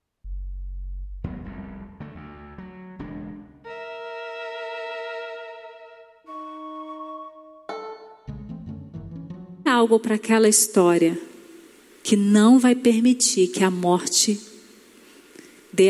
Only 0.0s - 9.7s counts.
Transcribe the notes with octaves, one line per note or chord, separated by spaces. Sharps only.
F#1
D#2 F#3 B3
F1 C2 F2
D3 A3
D2
F#3
E1 C#2 G#3 D4
A#4 E5
D#4 C#6
A4
A#1 C#3 G#3
E3 A3 C4
F#2 D3 A3 C#4
F#1 G#2 D#3 E3
E3 C#4
F3 F#3